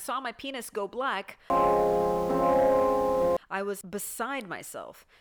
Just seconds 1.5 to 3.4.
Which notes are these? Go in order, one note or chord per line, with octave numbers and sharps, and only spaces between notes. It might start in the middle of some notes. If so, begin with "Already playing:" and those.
Already playing: C#3 F3 G#3 C4
C#3 F3 G#3 C4
F3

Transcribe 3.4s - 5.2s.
I was beside myself.